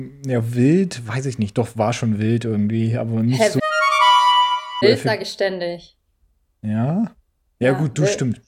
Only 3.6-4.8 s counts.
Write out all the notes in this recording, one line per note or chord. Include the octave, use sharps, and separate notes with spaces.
D#5
F6
C#6
D6
B5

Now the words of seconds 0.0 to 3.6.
ja, wild, weiß ich nicht. Doch, war schon wild irgendwie, aber nicht Herr so.